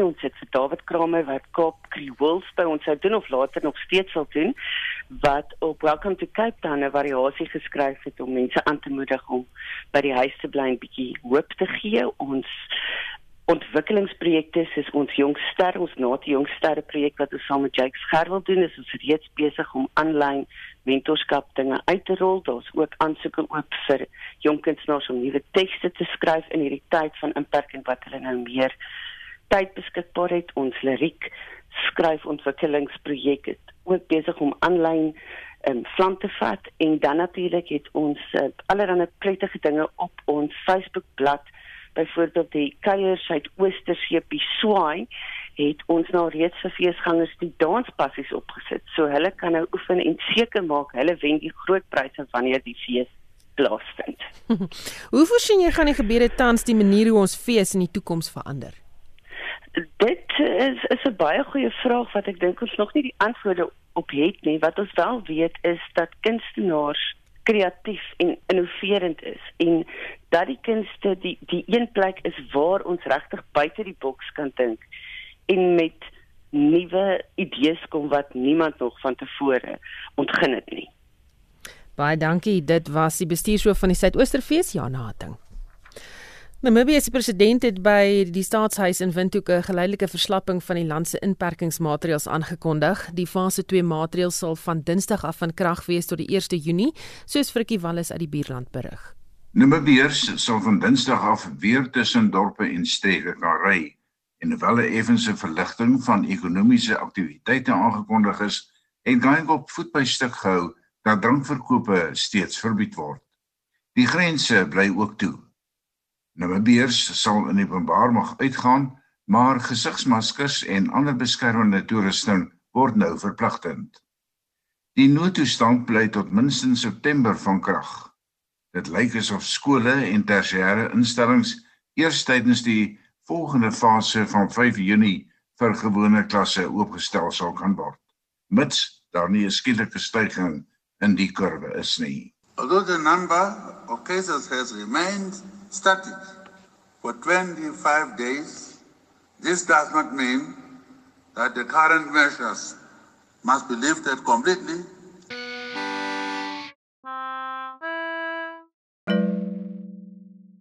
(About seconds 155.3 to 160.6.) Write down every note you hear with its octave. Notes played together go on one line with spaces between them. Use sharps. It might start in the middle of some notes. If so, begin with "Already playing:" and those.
D#2 B3 F#5
G3 C#4 D4 B4
C4
E4
F#3 G#3 E4 B4 D5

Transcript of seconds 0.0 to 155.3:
Ons het vir David Kramer wat Kaap Creoles by ons sou doen of later nog steeds sal doen wat op Welcome to Cape Town 'n variasie geskryf het om mense aan te moedig om by die huis te bly en bietjie hoop te gee. Ons ontwikkelingsprojekte soos ons jongster, ons natie jongster projek wat ons saam met Jake Scherwel doen, is ons reeds besig om aanlyn mentorskap dinge uit te rol. Daar's ook aansoeke oop vir jong kunstenaars om nuwe tekste te skryf in hierdie tyd van inperking wat hulle nou meer tyd beskikbaar het. Ons liriek skryfontwikkelingsprojek het ook besig om aanlyn en um, vlam te vat en dan natuurlik het ons uh, allerlei prettige dinge op ons Facebook bladsy byvoorbeeld die Kuier Suidoosterseepie Swaai het ons nou reeds vir feesgangers die danspassies opgesit. So hulle kan nou oefen en seker maak hulle wen die groot pryse wanneer die fees plaasvind. hoe voorsien jy gaan die gebeure tans die manier hoe ons fees in die toekoms verander? Dit is is 'n baie goeie vraag wat ek dink ons nog nie die antwoorde op het nie. Wat ons wel weet is dat kunstenaars kreatief en innoverend is en dat die kunste die die een plek is waar ons regtig buite die boks kan dink en met nuwe idees kom wat niemand nog van tevore ontgin het nie. Baie dankie. Dit was die bestuurshoof van die Suidoosterfees, Jana Hating. Namibië se president het by die staatshuis in Windhoek 'n geleidelike verslapping van die land se inperkingsmaatreëls aangekondig. Die fase 2 maatreëls sal van Dinsdag af van krag wees tot die 1 Junie, soos Frikkie Wallis uit die buurland berig. Namibiërs sal van Dinsdag af weer tussen dorpe en streke kan ry en 'n effense verligting van ekonomiese aktiwiteite aangekondig is, het Geingob voet by stuk gehou dat drankverkope steeds verbied word. Die grense bly ook toe. Namibiërs sal in openbaar mag uitgaan, maar gesigsmaskers en ander beskermende toerusting word nou verpligtend. Die noodtoestand bly tot minstens September van krag. Dit lyk asof skole en tersiêre instellings eers tydens die volgende fase van 5 Junie vir gewone klasse oopgestel sal kan word. Mits daar nie 'n skielike stygings in die kurwe is nie. Although the number of cases has remained static for 25 days, this does not mean that the current measures must be lifted completely